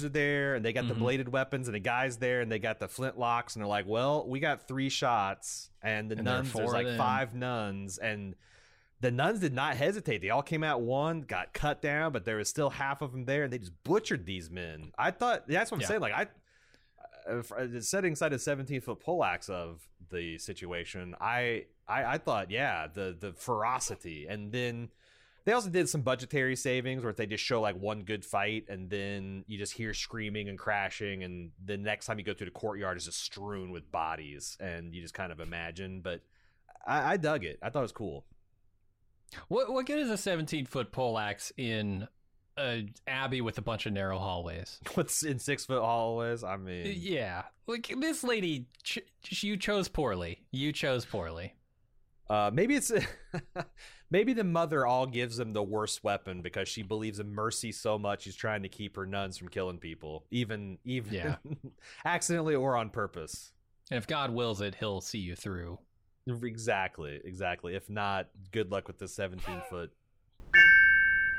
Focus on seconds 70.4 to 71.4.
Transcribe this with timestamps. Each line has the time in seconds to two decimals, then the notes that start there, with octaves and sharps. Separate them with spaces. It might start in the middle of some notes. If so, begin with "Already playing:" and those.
70.54 G6 A6 C#7 F7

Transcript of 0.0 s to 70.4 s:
are there and they got the Mhm. bladed weapons and the guys there and they got the flintlocks and they're like well we got three shots and the And nuns there's like them. five nuns and the nuns did not hesitate they all came out one got cut down but there was still half of them there and they just butchered these men i thought that's what i'm Yeah. saying like i Uh, uh, setting aside a 17 foot poleaxe of the situation i I, I thought, yeah, the the ferocity, and then they also did some budgetary savings where they just show like one good fight, and then you just hear screaming and crashing, and the next time you go through the courtyard is just strewn with bodies, and you just kind of imagine. But I, I dug it. I thought it was cool. What what good is a 17 foot poleaxe in a abbey with a bunch of narrow hallways? What's in six foot hallways? I mean, Yeah, like this lady, ch- you chose poorly. You chose poorly. Uh, maybe it's maybe the mother all gives him the worst weapon because she believes in mercy so much she's trying to keep her nuns from killing people, even even Yeah. accidentally or on purpose. And if God wills it, He'll see you through. Exactly, exactly. If not, good luck with the seventeen foot